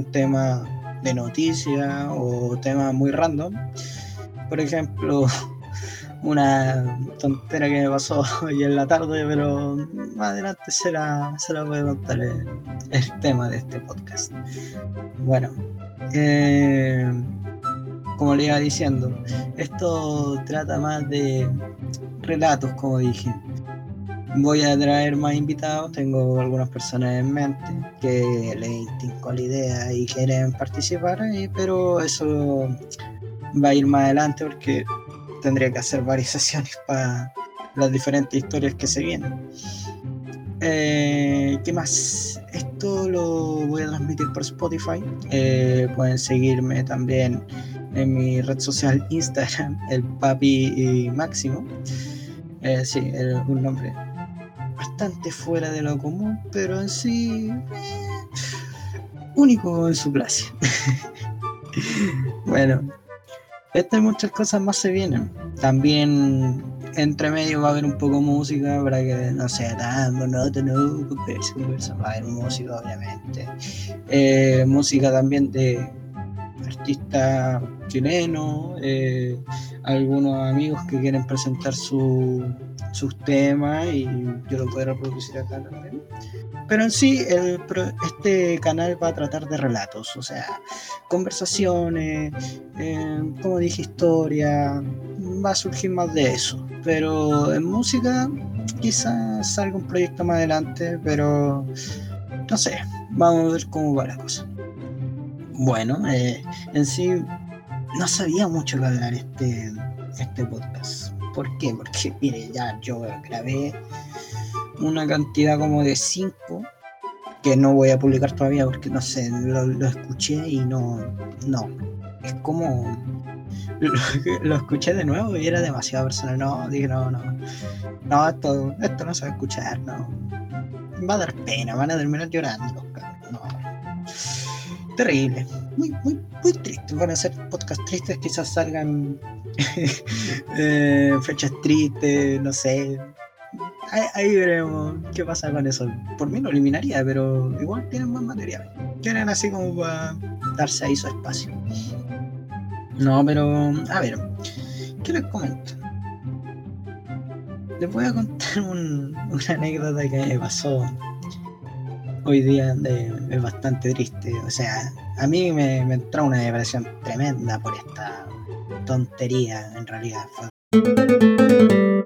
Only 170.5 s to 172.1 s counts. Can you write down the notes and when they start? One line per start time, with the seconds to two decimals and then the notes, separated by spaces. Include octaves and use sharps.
170.73 A3
170.85 B3
170.97 C4
171.09 B3
171.21 A3
171.38 C4
171.49 B3
171.59 A3
171.70 G3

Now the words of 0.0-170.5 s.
temas de noticia o temas muy random. Por ejemplo, una tontera que me pasó hoy en la tarde, pero más adelante se la, se la voy a contar el, tema de este podcast. Bueno, eh, como le iba diciendo, esto trata más de relatos, como dije. Voy a traer más invitados, tengo algunas personas en mente que les intinco la idea y quieren participar, pero eso va a ir más adelante porque tendría que hacer varias sesiones para las diferentes historias que se vienen. Eh, ¿Qué más? Esto lo voy a transmitir por Spotify. Eh, pueden seguirme también en mi red social Instagram, el Papi Máximo. Eh, sí, es un nombre bastante fuera de lo común, pero en sí único en su clase. bueno, estas muchas cosas más se vienen. También entre medio va a haber un poco de música para que no sea tan monótono, va a haber música obviamente. Eh, música también de artistas chilenos, eh, algunos amigos que quieren presentar su, sus temas y yo lo puedo reproducir acá también. Pero en sí, este canal va a tratar de relatos, o sea, conversaciones, eh, como dije, historia, va a surgir más de eso. Pero en música quizás salga un proyecto más adelante, pero no sé, vamos a ver cómo va la cosa. Bueno, eh, en sí no sabía mucho que hablar este, este podcast. ¿Por qué? Porque, mire, ya yo grabé una cantidad como de 5 que no voy a publicar todavía porque no sé, lo, escuché y no, no. Es como lo, escuché de nuevo y era demasiado personal. No, dije, no, no. No, esto, esto no se va a escuchar, no. Va a dar pena, van a terminar llorando los. Terrible. Muy, muy, muy triste. Van a ser podcast tristes, quizás salgan eh, fechas tristes, no sé. Ahí, veremos qué pasa con eso. Por mí lo eliminaría, pero igual tienen más material. Tienen así como para darse ahí su espacio. No, pero a ver, ¿qué les comento? Les voy a contar una anécdota que me pasó hoy día es bastante triste. O sea, a mí me, me entró una depresión tremenda por esta tontería. En realidad fue